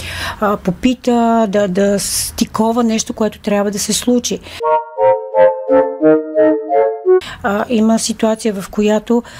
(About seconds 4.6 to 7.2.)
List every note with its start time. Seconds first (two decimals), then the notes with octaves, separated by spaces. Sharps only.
4.61 A#4 D#5 A#5 C#6
4.97 A4 C5 F#5 A#5
5.31 A4 C5 D#5 A5
5.66 C#4 A4 C5 F5
6.00 D#4 A#4 D#5
6.34 D#4 A4 D#5
6.69 A4 C#5 F5
7.05 F#4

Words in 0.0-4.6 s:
а, попита, да, да стикова нещо, което трябва да се случи.